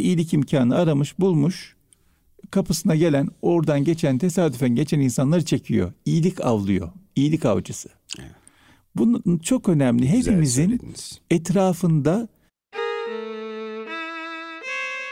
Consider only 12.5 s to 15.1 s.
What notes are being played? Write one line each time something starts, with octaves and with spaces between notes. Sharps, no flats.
G#4 A#4
A3
E4
C5 C#5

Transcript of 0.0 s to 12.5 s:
iyilik imkanı aramış, bulmuş. Kapısına gelen, oradan geçen, tesadüfen geçen insanları çekiyor. İyilik avlıyor. İyilik avcısı. Evet. Bunun çok önemli. Hepimizin etrafında